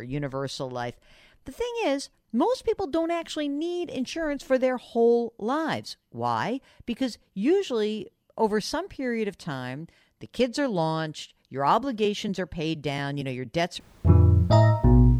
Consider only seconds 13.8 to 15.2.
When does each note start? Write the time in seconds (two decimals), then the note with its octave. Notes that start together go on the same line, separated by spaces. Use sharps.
14.05 F2 A2 D3 F3
14.50 A2 D#5 E5 A#5
14.84 A1 B2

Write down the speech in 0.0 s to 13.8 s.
or universal life. The thing is, most people don't actually need insurance for their whole lives. Why? Because usually over some period of time, the kids are launched, your obligations are paid down, you know, your debts